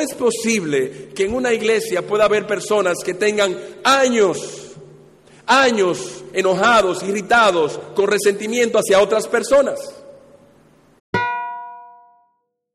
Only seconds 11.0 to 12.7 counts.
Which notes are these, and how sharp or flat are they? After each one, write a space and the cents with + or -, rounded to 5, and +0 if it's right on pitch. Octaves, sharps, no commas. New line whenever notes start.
B4 -30 F5 +25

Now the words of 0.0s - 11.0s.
es posible que en una iglesia pueda haber personas que tengan años, años enojados, irritados, con resentimiento hacia otras personas?